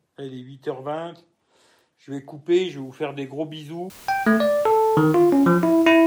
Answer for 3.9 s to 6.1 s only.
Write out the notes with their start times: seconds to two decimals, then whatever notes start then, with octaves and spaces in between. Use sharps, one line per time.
4.08 G5
4.26 A3
4.40 D5
4.65 A4
4.97 D#3
5.14 F4
5.32 C#4
5.46 F3
5.63 E4
5.86 E4